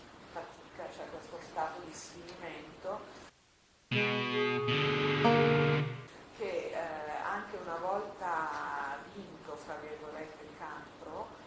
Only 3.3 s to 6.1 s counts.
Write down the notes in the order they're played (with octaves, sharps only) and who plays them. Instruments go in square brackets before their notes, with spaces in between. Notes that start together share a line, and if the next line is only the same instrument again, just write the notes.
[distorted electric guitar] B2 [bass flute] G#3
[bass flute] G#4
[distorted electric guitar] B2 D3
[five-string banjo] A#3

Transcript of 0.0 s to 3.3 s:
fatica, cioè questo stato di sfinimento